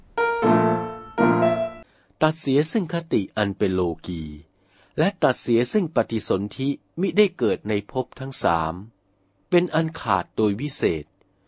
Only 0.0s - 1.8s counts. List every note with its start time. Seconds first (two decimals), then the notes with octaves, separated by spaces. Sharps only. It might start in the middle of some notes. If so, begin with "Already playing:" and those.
0.17 A#4
0.42 A#1 A#2 F3 A3 A4
1.18 A#1 A#2 F3 A3 A#4
1.42 E5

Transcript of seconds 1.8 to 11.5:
ตัดเสียซึ่งคติอันเป็นโลกีและตัดเสียซึ่งปฏิสนธิมิได้เกิดในภพทั้งสามเป็นอันขาดโดยวิเศษ